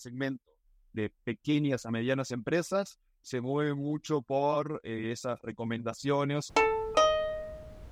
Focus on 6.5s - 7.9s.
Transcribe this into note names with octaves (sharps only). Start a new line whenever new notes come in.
A4
D#5